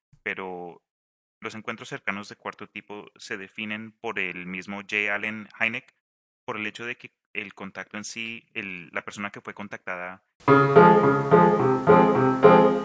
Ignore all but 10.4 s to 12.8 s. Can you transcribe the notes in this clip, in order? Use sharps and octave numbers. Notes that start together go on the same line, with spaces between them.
C#3
F3 G#3
C#3
F3 G#3
C3
F3 G#3 C4
C3
F3 G#3 C4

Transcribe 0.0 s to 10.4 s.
pero los encuentros cercanos de cuarto tipo se definen por el mismo J. Allen Hynek por el hecho de que el contacto en sí, el, la persona que fue contactada